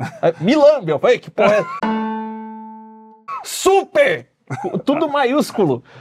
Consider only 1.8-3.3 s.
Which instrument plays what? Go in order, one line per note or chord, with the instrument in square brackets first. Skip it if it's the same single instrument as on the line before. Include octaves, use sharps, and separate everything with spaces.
[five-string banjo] A3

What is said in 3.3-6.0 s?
Super! Tudo maiúsculo.